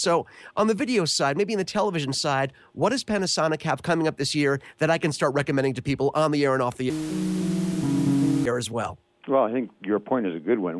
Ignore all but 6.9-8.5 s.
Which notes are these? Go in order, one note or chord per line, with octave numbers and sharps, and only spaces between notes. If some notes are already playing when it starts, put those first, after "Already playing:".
Already playing: D#3
F#3
F#3
E3
D#3
C#3
D#3
C#3
D#3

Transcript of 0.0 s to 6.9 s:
So on the video side, maybe in the television side, what does Panasonic have coming up this year that I can start recommending to people on the air and off the